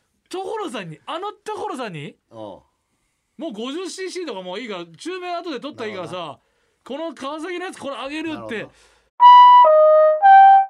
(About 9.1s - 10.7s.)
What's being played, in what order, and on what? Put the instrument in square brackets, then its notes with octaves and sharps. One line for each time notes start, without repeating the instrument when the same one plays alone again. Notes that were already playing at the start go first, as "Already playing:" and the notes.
[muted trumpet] B5
D#5
G5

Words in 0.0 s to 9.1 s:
所さんにあの所さんに？うん。も う 50cc とかもういいから中面後で取ったらいいからさ この川崎のやつこれあげるって